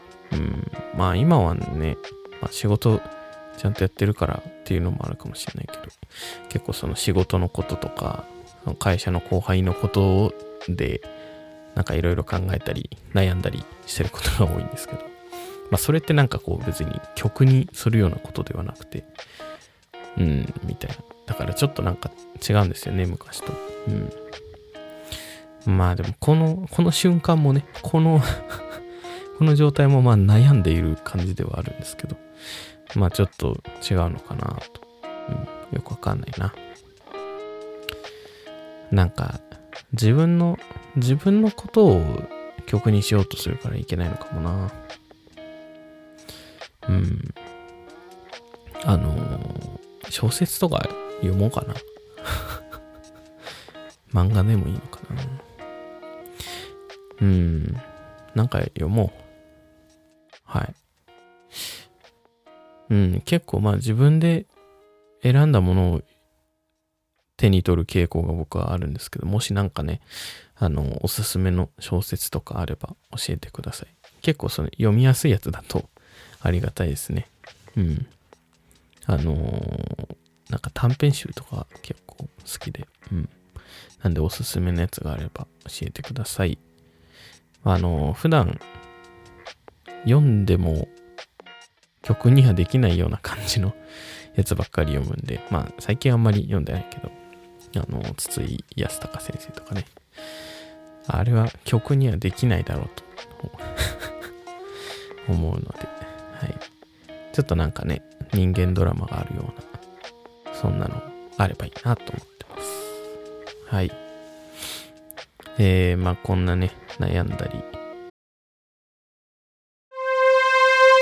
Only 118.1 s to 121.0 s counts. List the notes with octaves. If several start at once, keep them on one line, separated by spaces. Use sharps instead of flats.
C5